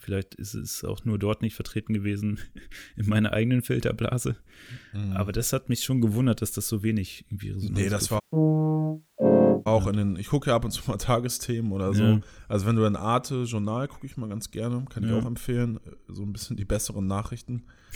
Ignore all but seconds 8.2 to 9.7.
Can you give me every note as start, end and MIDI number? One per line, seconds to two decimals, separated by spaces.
8.33 8.89 51
9.20 9.52 44
9.20 9.52 49
9.20 9.52 54
9.20 9.52 57
9.20 9.52 72
9.20 9.52 74